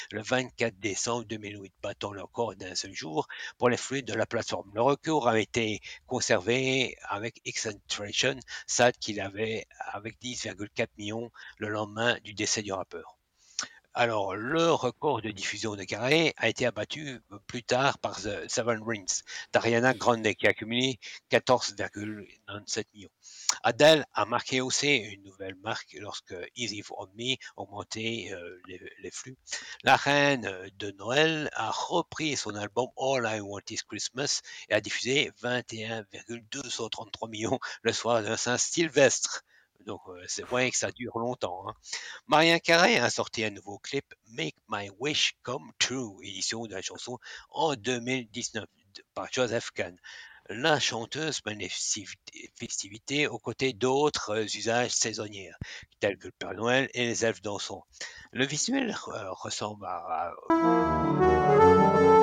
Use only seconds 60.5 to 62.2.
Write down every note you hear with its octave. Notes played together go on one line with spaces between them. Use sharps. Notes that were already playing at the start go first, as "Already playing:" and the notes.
Already playing: E4
F3 A#3
D#2
D3 F#3
D#2 F#4
D3 F#3
G#4
F#2 A4
D#3 G3
F#2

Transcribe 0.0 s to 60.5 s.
le 24 décembre 2008, battant le record d'un seul jour pour les flux de la plateforme. Le record a été conservé avec Accentration, SAD qu'il avait avec 10,4 millions le lendemain du décès du rappeur. Alors, le record de diffusion de Carré a été abattu plus tard par The Seven Rings d'Ariana Grande qui a accumulé 14,97 millions. Adele a marqué aussi une nouvelle marque lorsque Easy on Me a augmenté euh, les, flux. La reine de Noël a repris son album All I Want Is Christmas et a diffusé 21,233 millions le soir de Saint-Sylvestre. Donc euh, c'est vrai que ça dure longtemps. Hein. Mariah Carey a sorti un nouveau clip Make My Wish Come True, édition de la chanson en 2019 de- par Joseph Kahn. La chanteuse mène les festivité- festivités aux côtés d'autres usages saisonniers, tels que le Père Noël et les elfes dansants. Le visuel euh, ressemble à,